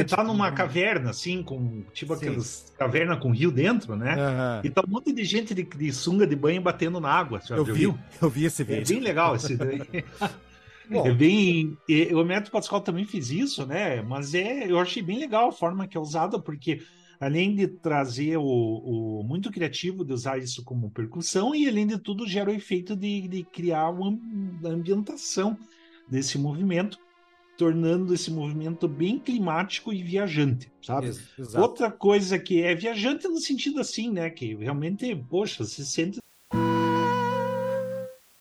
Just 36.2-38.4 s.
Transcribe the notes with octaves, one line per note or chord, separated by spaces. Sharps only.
A#2 F#3 A#3 E4 B4
C5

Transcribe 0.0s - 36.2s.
tá numa caverna, assim, com tipo Sim. aquelas caverna com rio dentro, né? Uhum. E tá um monte de gente de, de sunga de banho batendo na água. eu vi, viu? eu vi esse vídeo. É bem legal esse daí. Bom, é bem. O Método Pascal também fez isso, né? Mas é, eu achei bem legal a forma que é usada, porque além de trazer o, o muito criativo de usar isso como percussão, e além de tudo, gera o efeito de, de criar uma ambientação desse movimento tornando esse movimento bem climático e viajante, sabe? Exato. Outra coisa que é viajante no sentido assim, né? Que realmente, poxa, se sente